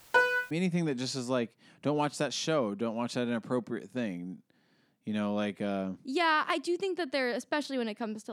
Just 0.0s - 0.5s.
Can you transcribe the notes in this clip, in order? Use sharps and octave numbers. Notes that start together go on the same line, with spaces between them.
B4